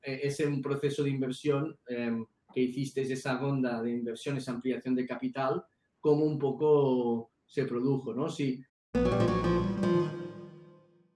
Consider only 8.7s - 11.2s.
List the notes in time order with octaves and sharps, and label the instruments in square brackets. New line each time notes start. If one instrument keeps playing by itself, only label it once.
[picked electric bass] A#1 [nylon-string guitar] B3
[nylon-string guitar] F#3
[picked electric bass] A#1 [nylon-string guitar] G3
[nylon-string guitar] F3
[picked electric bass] A#1 [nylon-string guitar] F#3
[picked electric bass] E3 [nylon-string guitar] F3
[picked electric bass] G3
G3
[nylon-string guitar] F3
[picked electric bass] D#3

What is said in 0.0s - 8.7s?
eh, es un proceso de inversión em, que hiciste, esa ronda de inversión, esa ampliación de capital, como un poco se produjo, ¿no? Si,